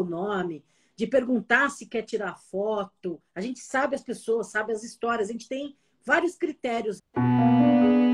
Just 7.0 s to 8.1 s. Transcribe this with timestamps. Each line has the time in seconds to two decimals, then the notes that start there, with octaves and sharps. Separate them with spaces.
7.16 B2 B3
7.39 A#3
7.60 D4
7.82 G#4